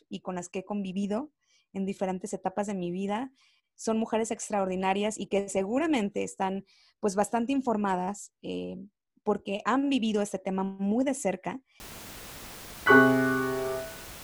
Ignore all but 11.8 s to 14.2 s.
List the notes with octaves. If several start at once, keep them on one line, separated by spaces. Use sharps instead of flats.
C3 G#4 C#6 F#6 B6